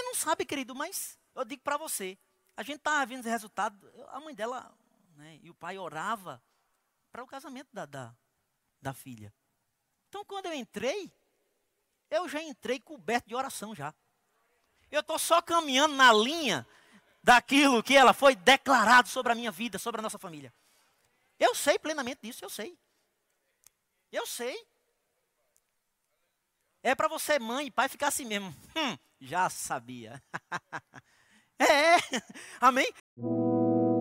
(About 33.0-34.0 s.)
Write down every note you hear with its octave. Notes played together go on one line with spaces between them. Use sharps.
A#2 G3 B3 E4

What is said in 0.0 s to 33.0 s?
não sabe, querido, mas eu digo para você, a gente está vendo esse resultado, a mãe dela né, e o pai orava para o casamento da, da, da filha. Então, quando eu entrei, eu já entrei coberto de oração já. Eu estou só caminhando na linha daquilo que ela foi declarado sobre a minha vida, sobre a nossa família. Eu sei plenamente disso, eu sei. Eu sei. É para você, mãe e pai, ficar assim mesmo. Hum, já sabia. é, amém?